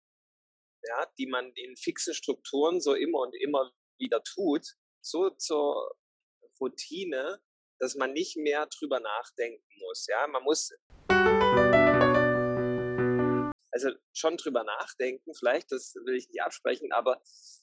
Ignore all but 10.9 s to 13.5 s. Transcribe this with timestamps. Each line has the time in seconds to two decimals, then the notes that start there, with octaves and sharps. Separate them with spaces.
11.09 G3 F#4
11.26 G3 A4
11.41 B4
11.52 B2 D5
11.73 D4 E5
11.87 D5
11.93 B2
12.01 C#5
12.14 B2 D5
12.35 B2
12.57 B2
12.78 B2
12.98 B2
13.19 D4